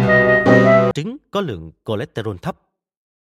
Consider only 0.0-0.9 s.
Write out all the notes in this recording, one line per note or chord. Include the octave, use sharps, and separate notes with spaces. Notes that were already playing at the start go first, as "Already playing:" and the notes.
Already playing: C2 B2 G3
D#5
D#5
B2 G3 C4 D#5
E5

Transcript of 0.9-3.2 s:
trứng có lượng cholesterol thấp.